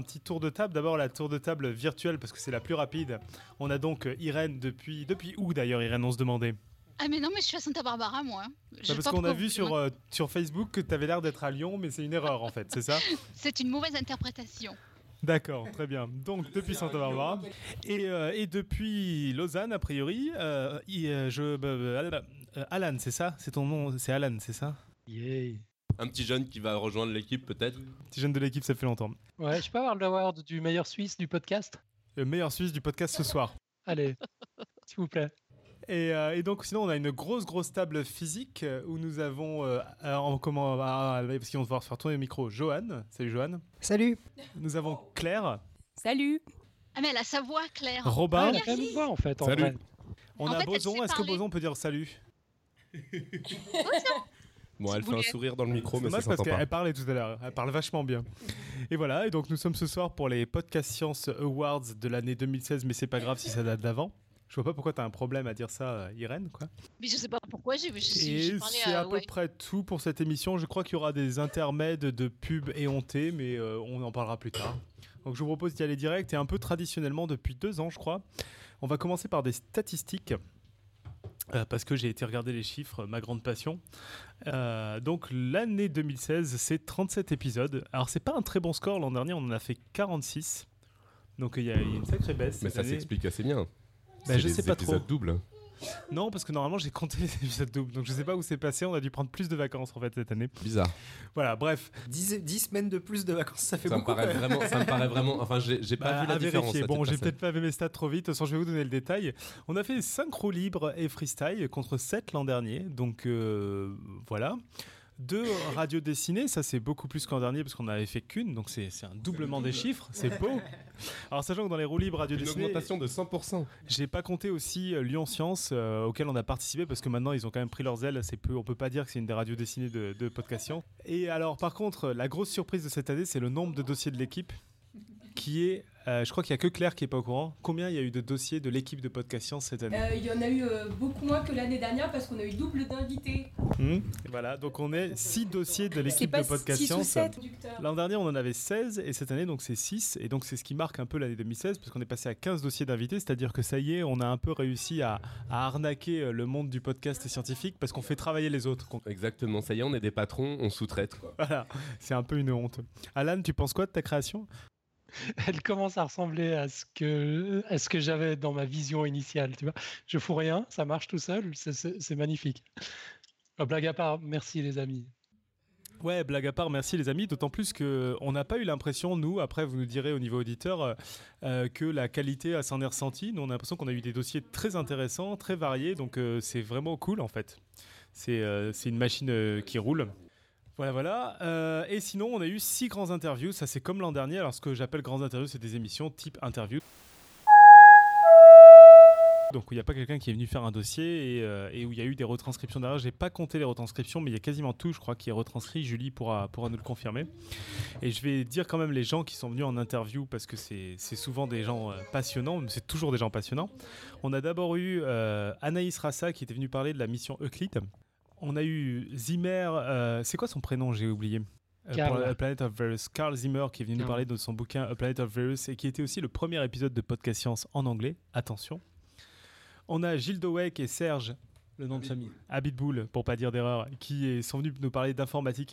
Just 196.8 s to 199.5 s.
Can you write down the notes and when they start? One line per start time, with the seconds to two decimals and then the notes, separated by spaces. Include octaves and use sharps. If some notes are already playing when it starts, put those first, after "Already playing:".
197.49 G#5
198.26 E5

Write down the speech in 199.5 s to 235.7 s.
Donc, il n'y a pas quelqu'un qui est venu faire un dossier et, euh, et où il y a eu des retranscriptions derrière. J'ai pas compté les retranscriptions, mais il y a quasiment tout, je crois, qui est retranscrit. Julie pourra, pourra nous le confirmer. Et je vais dire quand même les gens qui sont venus en interview parce que c'est souvent des gens euh, passionnants. mais C'est toujours des gens passionnants. On a d'abord eu Anaïs Rassa qui était venue parler de la mission Euclide. On a eu Zimmer. c'est quoi son prénom? J'ai oublié. Pour A Planet of Virus. Carl Zimmer qui est venu nous parler de son bouquin A Planet of Virus et qui était aussi le premier épisode de Podcast Science en anglais. Attention. On a Gilles Dowek et Serge, le nom de famille, Habitbull, pour pas dire d'erreur, qui sont venus nous parler d'informatique